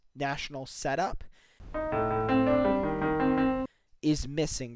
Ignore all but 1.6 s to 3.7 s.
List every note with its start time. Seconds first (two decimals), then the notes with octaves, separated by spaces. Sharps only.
1.74 D#4
1.92 A2
2.10 A2
2.29 C4
2.47 D4
2.65 G3
2.83 D#3
3.02 D#3
3.20 C4
3.38 C4